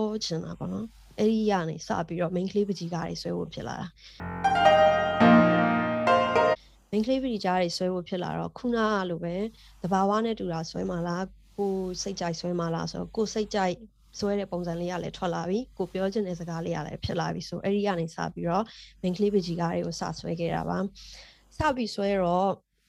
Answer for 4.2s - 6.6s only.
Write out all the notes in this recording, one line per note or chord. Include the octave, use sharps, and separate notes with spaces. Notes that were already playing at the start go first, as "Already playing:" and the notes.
Already playing: F1
G5
F5
D#5 G5
A#2 F3 A#3 D#4
C5 F5
A#4 D#5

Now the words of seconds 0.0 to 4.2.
ချင်တာပေါ့နော် အဲ့ဒီကနေစပြီးတော့ main ကလေးပကြီးကားတွေဆွဲဖို့ဖြစ်လာတာ